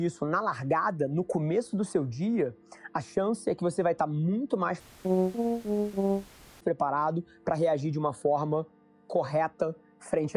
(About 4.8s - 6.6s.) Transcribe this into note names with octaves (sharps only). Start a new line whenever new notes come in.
F#3
A#3
G#3
G3